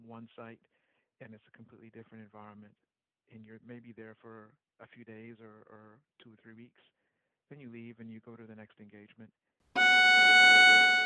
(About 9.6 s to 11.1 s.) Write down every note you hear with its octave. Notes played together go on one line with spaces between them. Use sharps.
F#5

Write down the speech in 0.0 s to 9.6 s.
one site, and it's a completely different environment, and you're maybe there for a few days or, or two or three weeks. Then you leave and you go to the next engagement,